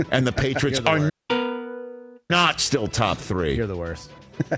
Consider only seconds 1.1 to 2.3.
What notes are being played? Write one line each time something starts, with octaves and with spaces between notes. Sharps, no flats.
B3 A#4 B4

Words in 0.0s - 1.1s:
and the Patriots You're the are worst.